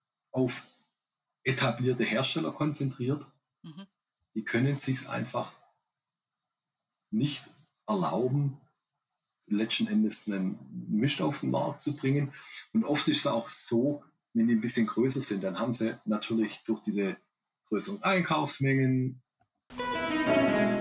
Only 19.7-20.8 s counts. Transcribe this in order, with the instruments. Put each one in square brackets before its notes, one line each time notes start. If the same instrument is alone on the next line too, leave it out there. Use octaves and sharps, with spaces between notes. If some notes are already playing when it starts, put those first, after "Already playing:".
Already playing: [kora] B3
[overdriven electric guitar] B4
E4
D#4
[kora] B2 A3 E4 [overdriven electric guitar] C#4
[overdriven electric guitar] G#3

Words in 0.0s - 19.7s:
auf etablierte Hersteller konzentriert. Mhm. Die können sich einfach nicht erlauben, letzten Endes einen Mist auf den Markt zu bringen. Und oft ist es auch so, wenn die ein bisschen größer sind, dann haben sie natürlich durch diese größeren Einkaufsmengen,